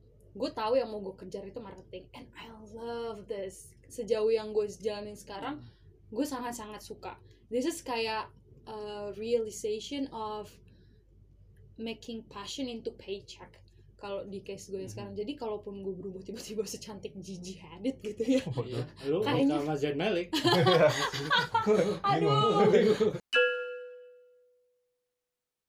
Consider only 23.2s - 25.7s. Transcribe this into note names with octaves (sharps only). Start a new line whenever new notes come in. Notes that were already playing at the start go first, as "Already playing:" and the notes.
B4 F6 G#6 E7 F#7